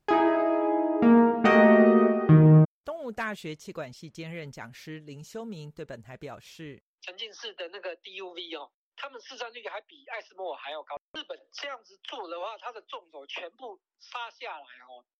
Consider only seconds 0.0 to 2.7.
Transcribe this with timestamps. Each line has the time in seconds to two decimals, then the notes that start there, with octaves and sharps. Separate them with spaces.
0.08 D#4 E4 G#4
1.02 A#3
1.44 A3 A#3 F#4 G4 D#5
2.29 D#3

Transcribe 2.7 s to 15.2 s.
东吴大学气管系兼任讲师林修明对本台表示：“沉浸式的那个 DUV 哦，他们市占率还比爱斯摩尔还要高。日本这样子做的话，它的重手全部杀下来哦，